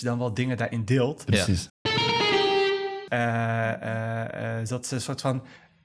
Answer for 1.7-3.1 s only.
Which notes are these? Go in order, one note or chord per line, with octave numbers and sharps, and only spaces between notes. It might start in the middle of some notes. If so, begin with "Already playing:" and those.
A4
A#4
A#4
G#4
G4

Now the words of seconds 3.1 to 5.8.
Eh, eh, eh, zodat ze een soort van eh,